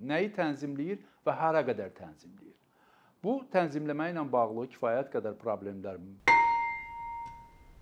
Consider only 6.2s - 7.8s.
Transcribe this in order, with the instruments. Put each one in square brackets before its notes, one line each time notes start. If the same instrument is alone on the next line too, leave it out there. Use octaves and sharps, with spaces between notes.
[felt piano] A#5 C7